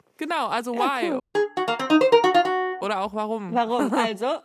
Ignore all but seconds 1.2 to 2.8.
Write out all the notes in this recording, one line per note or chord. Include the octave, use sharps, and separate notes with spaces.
G#4
F#4
A#3
C4
D#4
C5
A#4
F#4
F4
F#4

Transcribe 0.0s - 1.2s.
Genau, also why ja, cool.